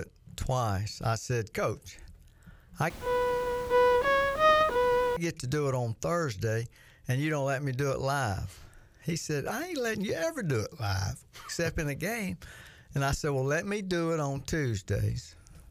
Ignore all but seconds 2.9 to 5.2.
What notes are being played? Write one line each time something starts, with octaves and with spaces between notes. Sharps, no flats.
B4
B4
C#5
D#5
B4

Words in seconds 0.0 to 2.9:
it twice. I said, Coach, I